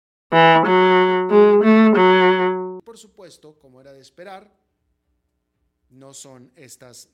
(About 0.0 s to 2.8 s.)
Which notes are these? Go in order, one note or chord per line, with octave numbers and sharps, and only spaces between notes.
E3
F#3
G#3
A3
F#3